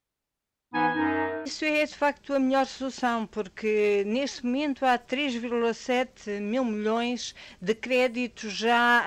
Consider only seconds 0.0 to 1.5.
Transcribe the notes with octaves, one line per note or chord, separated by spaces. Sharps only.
G#2 E3 B3 D#4 G#5
F#2 D#4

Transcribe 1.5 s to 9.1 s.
isso é de facto a melhor solução, porque neste momento há 3,7 mil milhões de créditos já